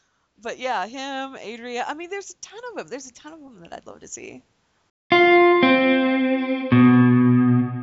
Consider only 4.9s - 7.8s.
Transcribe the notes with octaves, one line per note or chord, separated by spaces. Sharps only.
F4
C4
B2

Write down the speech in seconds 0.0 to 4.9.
But yeah, him, Adria. I mean, there's a ton of them. There's a ton of them that I'd love to see.